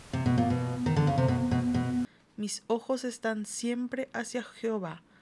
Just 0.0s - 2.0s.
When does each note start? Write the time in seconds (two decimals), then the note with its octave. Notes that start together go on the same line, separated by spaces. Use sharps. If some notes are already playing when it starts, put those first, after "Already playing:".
0.13 C3
0.26 B2
0.38 A#2
0.50 B2
0.86 D#3
0.96 D3
1.07 C#3
1.18 C3
1.28 B2
1.51 B2
1.74 B2